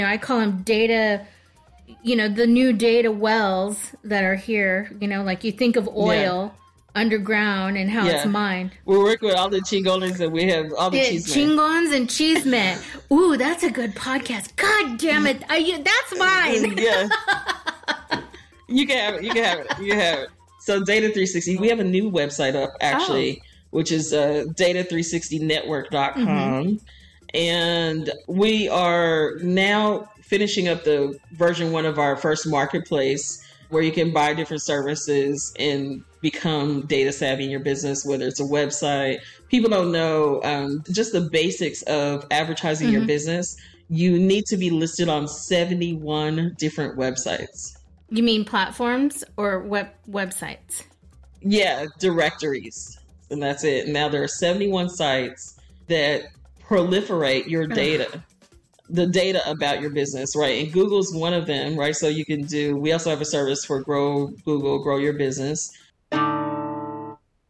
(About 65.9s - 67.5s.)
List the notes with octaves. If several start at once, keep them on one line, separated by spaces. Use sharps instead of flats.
A2 D3 D#4 D5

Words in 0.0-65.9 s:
I call them data, you know, the new data wells that are here, you know, like you think of oil. Yeah. Underground and how yeah. it's mined. We're working with all the chingones and we have all the yeah, cheese Chingons and cheese men. Ooh, that's a good podcast. God damn it. Are you? that's mine. yeah. you can have it. You can have it. You can have it. So Data 360, we have a new website up actually. Oh which is uh, data360network.com. Mm-hmm. And we are now finishing up the version one of our first marketplace where you can buy different services and become data savvy in your business, whether it's a website. People don't know um, just the basics of advertising mm-hmm. your business. You need to be listed on 71 different websites. You mean platforms or web websites? Yeah, directories and that's it. Now there are 71 sites that proliferate your data. the data about your business, right? And Google's one of them, right? So you can do, we also have a service for Grow Google, Grow Your Business.